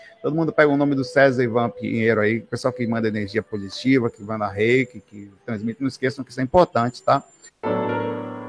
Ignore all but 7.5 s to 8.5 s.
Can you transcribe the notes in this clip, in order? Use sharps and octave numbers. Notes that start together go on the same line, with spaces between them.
A2 F#3 B3 D4 A4
A#4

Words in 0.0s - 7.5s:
Todo mundo pega o nome do César Ivan Pinheiro aí, pessoal que manda energia positiva, que manda reiki, que transmite, não esqueçam que isso é importante, tá?